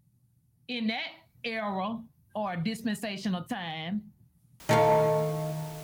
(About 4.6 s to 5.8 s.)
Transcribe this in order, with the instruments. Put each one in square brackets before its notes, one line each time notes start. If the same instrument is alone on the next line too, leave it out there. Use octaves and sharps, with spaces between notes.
[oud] D#3 A4 F5